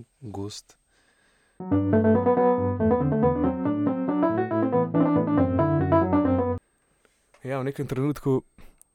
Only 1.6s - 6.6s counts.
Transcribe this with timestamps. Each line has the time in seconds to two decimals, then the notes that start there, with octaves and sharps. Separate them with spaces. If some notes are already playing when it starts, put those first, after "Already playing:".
Already playing: F#3
1.71 G2 D4
1.93 G2 A3
2.04 A3
2.14 F#3 B3
2.26 B3
2.37 F#3 B3
2.58 G2
2.79 E2 A3
2.91 B3
3.00 D3 C4
3.12 A3
3.23 E2 B3
3.36 D4
3.44 F#3 C4
3.65 A2 D4
3.86 F#3 C4
4.08 F#3 D4
4.23 E4
4.29 A2
4.38 F#4
4.51 A2 E4
4.63 C4
4.73 E3 B3
4.94 E3 D4
5.00 C4
5.06 D4
5.16 A2 B3
5.27 D4
5.37 F#2 C4
5.59 D3 E4
5.80 F#2 F#4
5.92 E4
6.02 F#3
6.13 D4
6.23 F#2 C4
6.38 B3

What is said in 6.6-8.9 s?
Ja, v nekem trenutku,